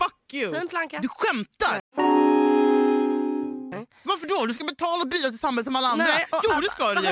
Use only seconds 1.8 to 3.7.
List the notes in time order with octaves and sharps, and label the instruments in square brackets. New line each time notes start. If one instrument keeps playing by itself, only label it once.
[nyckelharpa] C4 G#4 [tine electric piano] D4 F#4 A#5